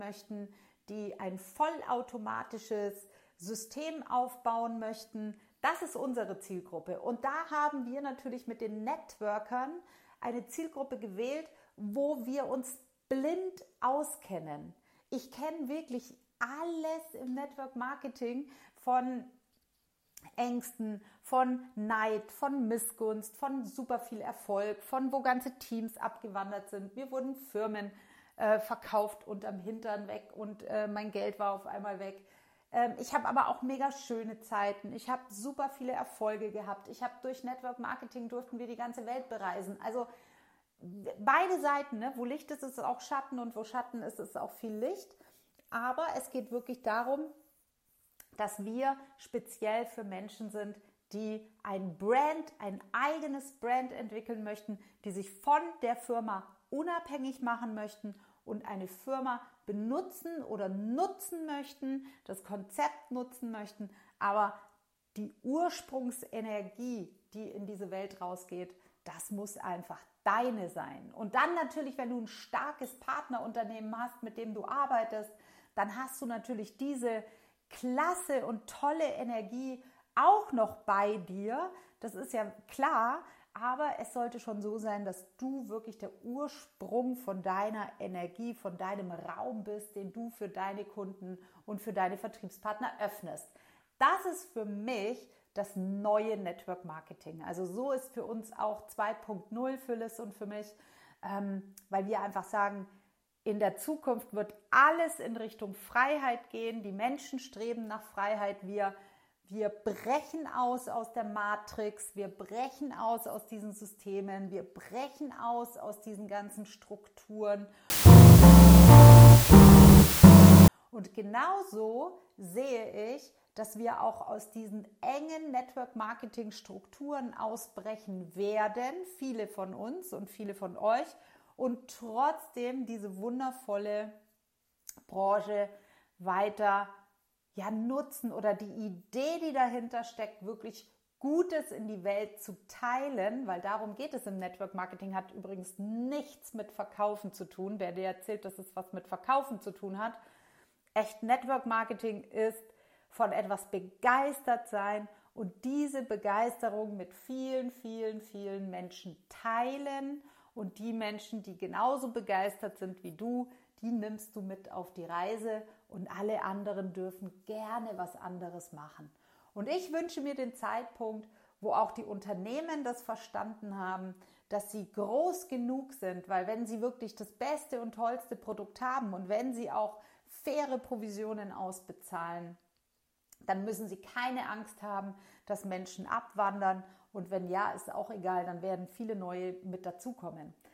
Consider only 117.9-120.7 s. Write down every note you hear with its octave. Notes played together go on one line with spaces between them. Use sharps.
F#2 A#2 C#3 E3
C2 F3
G#1 A#2 D#3 D4
E1 C#2 D#3 G3
F#2 E3 F#3 G3